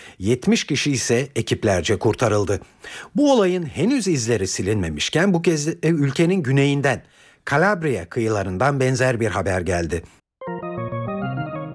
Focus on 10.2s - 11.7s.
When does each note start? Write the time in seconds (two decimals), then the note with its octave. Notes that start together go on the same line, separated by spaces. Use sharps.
10.41 C5
10.47 F3 A#4
10.62 F3 D#5
10.77 A#2 C#5
10.92 A#2 C#5
11.07 G3 D#5
11.22 C3 F5
11.37 D#3 F5
11.46 D#5
11.53 D#3 C#5